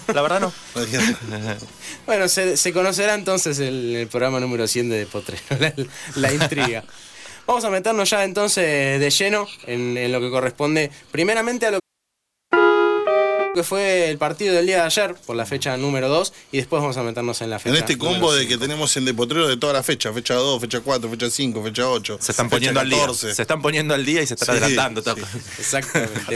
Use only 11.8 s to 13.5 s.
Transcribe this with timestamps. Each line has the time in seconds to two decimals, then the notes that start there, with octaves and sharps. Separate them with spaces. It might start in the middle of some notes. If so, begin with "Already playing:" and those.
12.53 F4 G#4 B5 F6
13.07 G4 D#5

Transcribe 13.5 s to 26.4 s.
que fue el partido del día de ayer, por la fecha número 2, y después vamos a meternos en la fecha En este combo de que tenemos en Depotrero de toda la fecha, fecha 2, fecha 4, fecha 5, fecha 8. Se están fecha poniendo al día. 14. Se están poniendo al día y se están Sí, adelantando. todo. Exactamente.